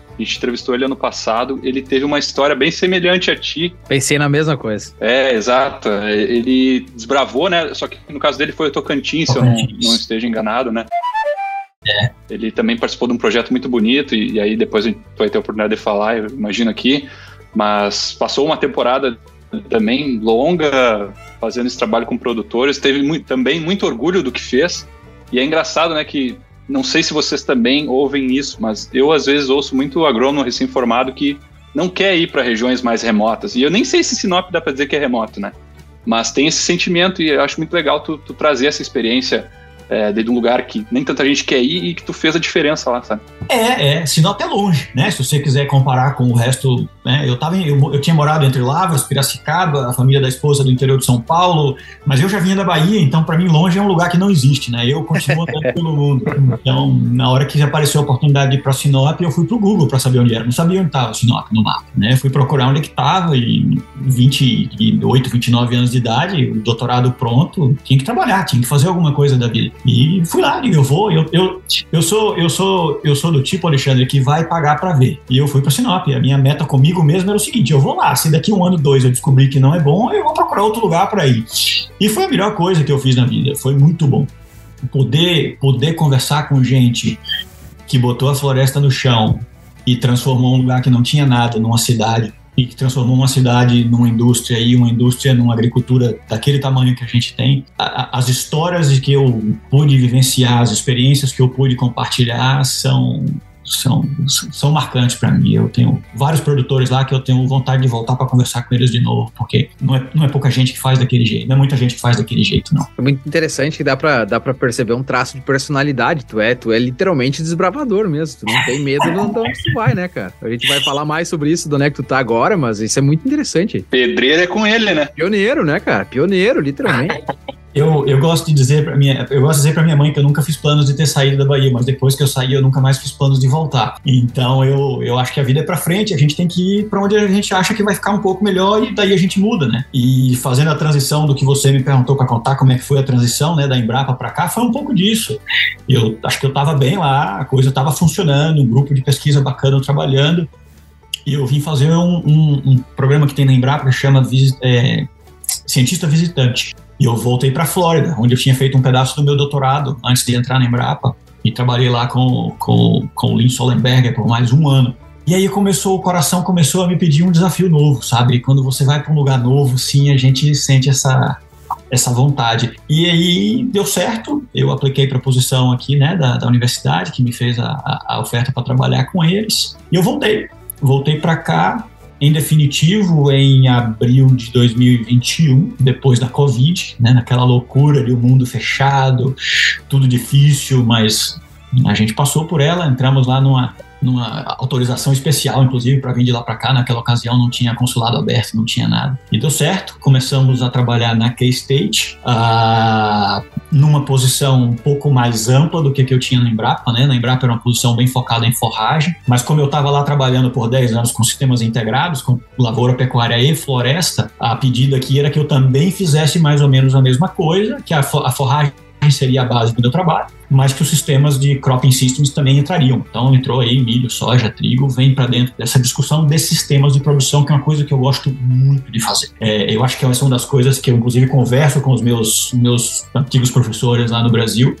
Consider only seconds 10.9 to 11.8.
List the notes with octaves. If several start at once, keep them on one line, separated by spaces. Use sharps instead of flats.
F5
B5
A5
D5
G5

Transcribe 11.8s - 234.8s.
É. Ele também participou de um projeto muito bonito, e, e aí depois a gente vai ter a oportunidade de falar, eu imagino aqui. Mas passou uma temporada também longa, fazendo esse trabalho com produtores, teve muito, também muito orgulho do que fez. E é engraçado, né, que não sei se vocês também ouvem isso, mas eu às vezes ouço muito agrônomo recém-formado que não quer ir para regiões mais remotas. E eu nem sei se Sinop dá para dizer que é remoto, né? Mas tem esse sentimento e eu acho muito legal tu, tu trazer essa experiência é, de um lugar que nem tanta gente quer ir e que tu fez a diferença lá, sabe? É, é, Sinop é longe, né? Se você quiser comparar com o resto, né? Eu, tava eu, eu, tinha morado entre Lavras, Piracicaba, a família da esposa do interior de São Paulo, mas eu já vinha da Bahia, então para mim longe é um lugar que não existe, né? Eu continuo andando pelo mundo. Então, na hora que apareceu a oportunidade de ir para Sinop, eu fui pro Google para saber onde era. Não sabia onde estava Sinop no mapa, né? Fui procurar onde é que estava e 28, 29 anos de idade, o doutorado pronto, tinha que trabalhar, tinha que fazer alguma coisa da vida. E fui lá, e eu vou, eu, eu, eu sou eu sou eu sou do tipo Alexandre que vai pagar para ver. E eu fui para Sinop. A minha meta comigo mesmo era o seguinte: eu vou lá, se daqui um ano, dois eu descobrir que não é bom, eu vou procurar outro lugar para ir. E foi a melhor coisa que eu fiz na vida. Foi muito bom. Poder poder conversar com gente que botou a floresta no chão e transformou um lugar que não tinha nada numa cidade e que transformou uma cidade numa indústria e uma indústria numa agricultura daquele tamanho que a gente tem. As histórias que eu pude vivenciar, as experiências que eu pude compartilhar são são, são marcantes para mim. Eu tenho vários produtores lá que eu tenho vontade de voltar para conversar com eles de novo, porque não é, não é pouca gente que faz daquele jeito, não é muita gente que faz daquele jeito, não. É muito interessante que dá para dá pra perceber um traço de personalidade. Tu é, tu é literalmente desbravador mesmo. Tu não tem medo de onde tu vai, né, cara? A gente vai falar mais sobre isso, do onde é que tu tá agora, mas isso é muito interessante. Pedreiro é com ele, né? Pioneiro, né, cara? Pioneiro, literalmente. Eu, eu gosto de dizer para minha, eu gosto de dizer para minha mãe que eu nunca fiz planos de ter saído da Bahia, mas depois que eu saí eu nunca mais fiz planos de voltar. Então eu, eu acho que a vida é para frente, a gente tem que ir para onde a gente acha que vai ficar um pouco melhor e daí a gente muda, né? E fazendo a transição do que você me perguntou para contar como é que foi a transição, né, da Embrapa para cá, foi um pouco disso. Eu acho que eu estava bem lá, a coisa estava funcionando, um grupo de pesquisa bacana trabalhando. E eu vim fazer um, um, um programa que tem na Embrapa que chama é, Cientista Visitante e eu voltei para a Flórida, onde eu tinha feito um pedaço do meu doutorado antes de entrar na Embrapa. E trabalhei lá com, com, com o Lynn Sollenberger por mais um ano. E aí começou, o coração começou a me pedir um desafio novo, sabe? Quando você vai para um lugar novo, sim, a gente sente essa, essa vontade. E aí deu certo, eu apliquei para a posição aqui, né, da, da universidade, que me fez a, a oferta para trabalhar com eles. E eu voltei. Voltei para cá, em definitivo em abril de 2021, depois da Covid, né, naquela loucura de um mundo fechado, tudo difícil, mas a gente passou por ela, entramos lá numa numa autorização especial, inclusive, para vir de lá para cá. Naquela ocasião não tinha consulado aberto, não tinha nada. E deu certo. Começamos a trabalhar na K-State, uh, numa posição um pouco mais ampla do que, que eu tinha na Embrapa. Né? Na Embrapa era uma posição bem focada em forragem, mas como eu estava lá trabalhando por 10 anos com sistemas integrados, com lavoura, pecuária e floresta, a pedida aqui era que eu também fizesse mais ou menos a mesma coisa, que a, a forragem seria a base do meu trabalho, mas que os sistemas de cropping systems também entrariam. Então entrou aí milho, soja, trigo, vem para dentro dessa discussão desses sistemas de produção, que é uma coisa que eu gosto muito de fazer. É, eu acho que essa é uma das coisas que eu inclusive converso com os meus, meus antigos professores lá no Brasil,